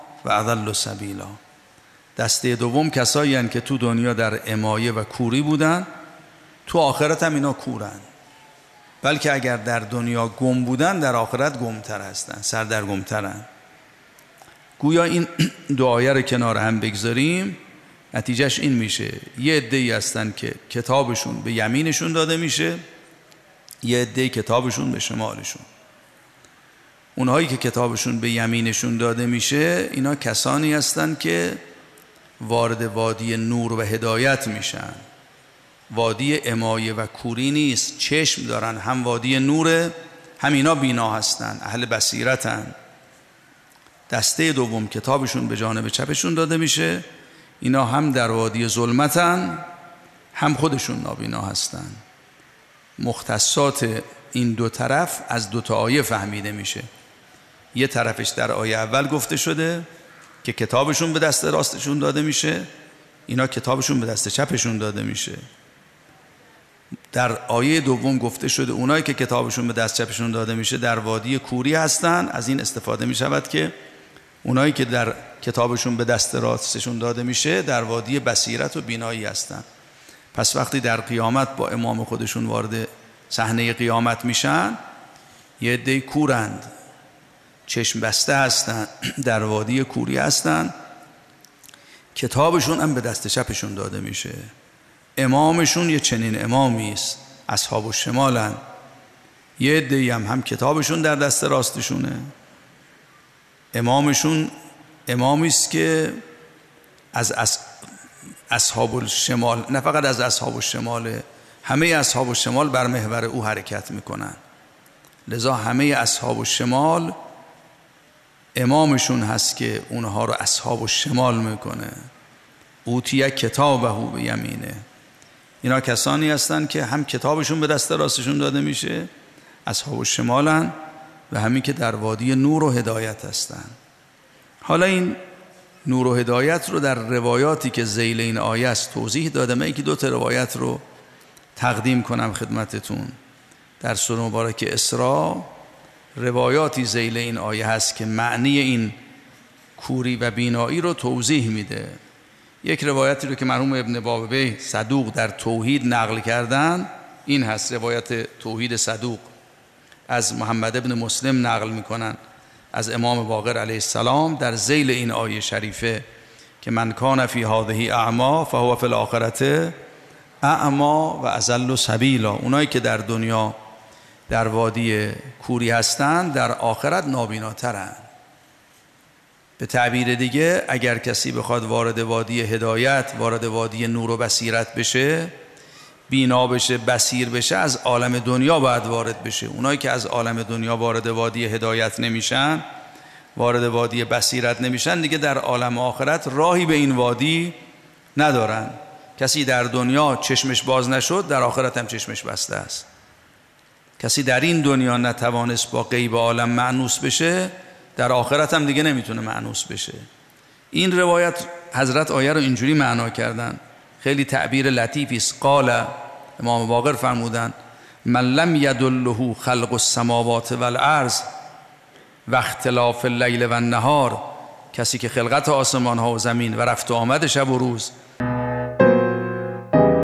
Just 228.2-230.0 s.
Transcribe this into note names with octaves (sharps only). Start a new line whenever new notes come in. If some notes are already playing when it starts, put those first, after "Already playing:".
Already playing: C#2 B2
A#2 F#3 B3 C5
E2 C#3 E3 G3 D#5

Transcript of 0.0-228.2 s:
و اضل سبیلا. دسته دوم کسایی که تو دنیا در امایه و کوری بودن تو آخرت هم اینا کورن. بلکه اگر در دنیا گم بودن در آخرت گمتر هستن سردرگمترن. گویا این دعایه رو کنار هم بگذاریم. نتیجهش این میشه. یه عده هستن که کتابشون به یمینشون داده میشه. یه عده کتابشون به شمالشون اونهایی که کتابشون به یمینشون داده میشه اینا کسانی هستند که وارد وادی نور و هدایت میشن. وادی امایه و کوری نیست. چشم دارن. هم وادی نوره هم اینا بینا هستن. اهل بصیرتن. دسته دوم کتابشون به جانب چپشون داده میشه. اینا هم در وادی ظلمتن هم خودشون نابینا هستن. مختصات این دو طرف از دو تا آیه فهمیده میشه. یه طرفش در آیه اول گفته شده که کتابشون به دست راستشون داده میشه. اینا کتابشون به دست چپشون داده میشه. در آیه دوم گفته شده اونایی که کتابشون به دست چپشون داده میشه در وادی کوری هستن. از این استفاده می شود که اونایی که در کتابشون به دست راستشون داده میشه در وادی بصیرت و بینایی هستن. پس وقتی در قیامت با امام خودشون وارد صحنه قیامت میشن یه عده کورند چشم بسته هستن در وادی کوری هستن. کتابشون هم به دست چپشون داده میشه. امامشون یه چنین امامی است. اصحاب و شمالن. یه عده هم هم کتابشون در دست راستشونه. امامشون امامی است که از اصحاب الشمال نه فقط از اصحاب الشمال همه اصحاب الشمال بر محور او حرکت می‌کنن. لذا همه اصحاب الشمال امامشون هست که اونها رو اصحاب الشمال می‌کنه. اوتیه کتابه به یمینه. اینا کسانی هستند که هم کتابشون به دست راستشون داده میشه اصحاب الشمالن و همین که در وادی نور و هدایت هستن. حالا این نور و هدایت رو در روایاتی که زیل این آیه است توضیح دادم من یکی دو تا روایت رو تقدیم کنم خدمتتون. در سوره مبارک اسراء روایاتی زیل این آیه هست که معنی این کوری و بینایی رو توضیح میده. یک روایتی رو که مرحوم ابن باببه صدوق در توحید نقل کردن این هست روایت توحید صدوق. از محمد ابن مسلم نقل می‌کنن. از امام باقر علیه السلام در زیل این آیه شریفه که من کان فی هذه اعما فهو فی الاخرته اعما و ازل سبیلا. اونایی که در دنیا در وادی کوری هستند در آخرت نابیناترند به تعبیر دیگه اگر کسی بخواد وارد وادی هدایت وارد وادی نور و بصیرت بشه بینا بشه بسیر بشه از عالم دنیا باید وارد بشه. اونایی که از عالم دنیا وارد وادی هدایت نمیشن وارد وادی بصیرت نمیشن دیگه در عالم آخرت راهی به این وادی ندارن. کسی در دنیا چشمش باز نشد در آخرت هم چشمش بسته است. کسی در این دنیا نتوانست با غیب عالم معنوس بشه در آخرت هم دیگه نمی‌تونه معنوس بشه. این روایت حضرت آیه رو اینجوری معنا کردن. خیلی تعبیر لطیفی است. قال امام باقر فرمودن من لم یدله خلق السماوات والارض و اختلاف اللیل و النهار. کسی که خلقت آسمان ها و زمین و رفت و آمد شب و روز